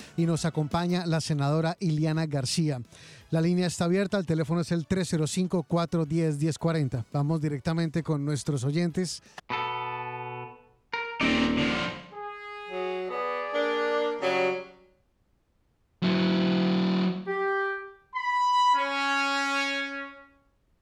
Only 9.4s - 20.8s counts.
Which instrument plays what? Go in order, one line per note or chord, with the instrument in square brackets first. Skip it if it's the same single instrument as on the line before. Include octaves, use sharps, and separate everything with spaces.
[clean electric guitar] B2 B3 A4
A#4
[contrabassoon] D#1 [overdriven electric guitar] C4 D#4 [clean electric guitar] D5
[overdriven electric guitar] D3 F3
[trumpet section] G#4
[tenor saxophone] F#3
[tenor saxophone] B3 [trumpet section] G#4 D5
[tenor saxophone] A#3 [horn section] D4
[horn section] C#3 F#3 [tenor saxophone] G3
[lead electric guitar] F#3 E4
[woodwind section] G4
[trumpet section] B5
C#4